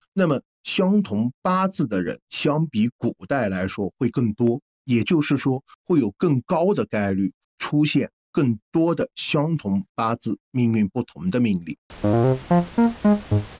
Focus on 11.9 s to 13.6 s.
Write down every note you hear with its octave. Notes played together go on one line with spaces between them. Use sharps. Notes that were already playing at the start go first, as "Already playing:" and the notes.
G#2
A#2
C3
F3
A#3
G#3
G#2